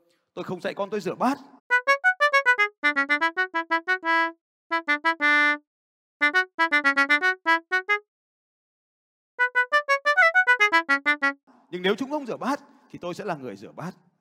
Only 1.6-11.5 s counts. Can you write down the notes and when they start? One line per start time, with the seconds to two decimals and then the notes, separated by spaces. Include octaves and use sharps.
1.71 B4
1.88 C#5
2.04 F#5
2.21 D5
2.33 C#5
2.46 B4
2.59 G#4
2.84 D4
2.96 C#4
3.09 D4
3.21 E4
3.37 F#4
3.55 E4
3.71 E4
3.88 F#4
4.05 E4
4.72 E4
4.88 D4
5.05 E4
5.21 D4
6.22 D4
6.35 F#4
6.59 E4
6.72 D4
6.85 C#4
6.97 C#4
7.10 D4
7.22 F#4
7.47 E4
7.72 F#4
7.89 G#4
9.39 B4
9.56 B4
9.73 D5
9.89 C#5
10.06 D5
10.17 F#5
10.22 E5
10.35 F#5
10.48 B4
10.60 G#4
10.73 E4
10.89 C#4
11.06 D4
11.23 C#4